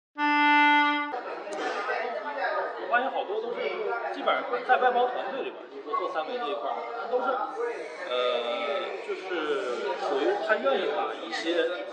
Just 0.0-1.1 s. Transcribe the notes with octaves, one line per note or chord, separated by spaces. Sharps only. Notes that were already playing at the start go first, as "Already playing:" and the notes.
D4